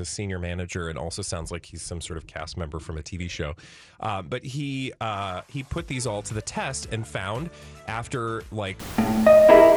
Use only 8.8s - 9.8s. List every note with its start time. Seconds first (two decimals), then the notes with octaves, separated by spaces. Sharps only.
8.98 A2
9.26 D#5
9.49 E4 G4 G#4 A#4 D#5 E5